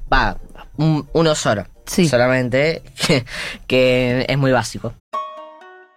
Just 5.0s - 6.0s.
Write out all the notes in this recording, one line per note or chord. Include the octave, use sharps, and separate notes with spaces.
D#5 C#6
D#4
F#4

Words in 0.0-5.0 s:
Va, un- uno solo. Sí. Solamente que, que es muy básico.